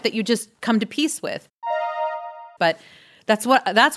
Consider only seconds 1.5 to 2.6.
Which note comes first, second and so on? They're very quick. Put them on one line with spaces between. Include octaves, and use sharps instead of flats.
A#5 F5 D#5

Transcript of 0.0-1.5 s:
that you just come to peace with.